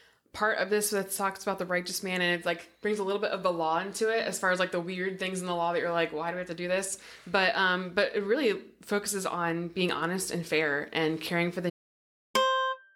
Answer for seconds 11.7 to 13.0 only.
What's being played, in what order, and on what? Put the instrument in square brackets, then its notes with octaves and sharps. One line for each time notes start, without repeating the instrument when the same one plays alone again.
[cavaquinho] C5